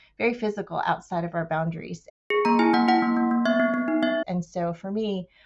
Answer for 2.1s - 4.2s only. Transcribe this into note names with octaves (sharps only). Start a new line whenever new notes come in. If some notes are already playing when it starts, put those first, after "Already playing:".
G#4
A#3 A#5
E4 G#5
A#3 F#5
E4 F#5
A#3
A#3
A#3
B3 E5
B3
B3
D#4
B3 E5